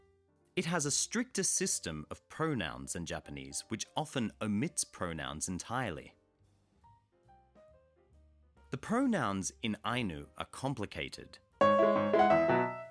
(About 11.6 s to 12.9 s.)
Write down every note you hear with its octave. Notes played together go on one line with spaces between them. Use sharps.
G#2 C#5
G#3 E4
G#2
G#3 E4
F#5
E2 E5
B2 F#3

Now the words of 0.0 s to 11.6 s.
It has a stricter system of pronouns than Japanese, which often omits pronouns entirely. The pronouns in Ainu are complicated,